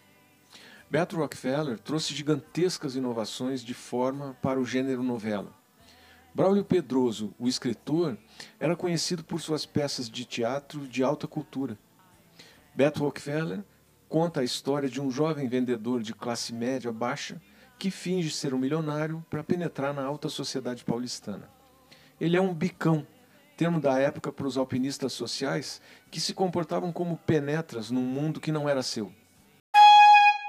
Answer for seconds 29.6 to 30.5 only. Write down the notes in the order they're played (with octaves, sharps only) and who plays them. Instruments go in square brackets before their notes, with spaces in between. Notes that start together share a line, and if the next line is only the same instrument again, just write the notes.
[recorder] G#5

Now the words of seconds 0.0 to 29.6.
Beto Rockefeller trouxe gigantescas inovações de forma para o gênero novela. Braulio Pedroso, o escritor, era conhecido por suas peças de teatro de alta cultura. Beto Rockefeller conta a história de um jovem vendedor de classe média baixa que finge ser um milionário para penetrar na alta sociedade paulistana. Ele é um bicão termo da época para os alpinistas sociais que se comportavam como penetras num mundo que não era seu.